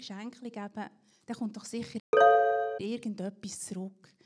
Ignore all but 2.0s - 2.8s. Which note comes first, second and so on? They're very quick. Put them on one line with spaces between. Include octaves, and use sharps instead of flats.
A4 C#5 F5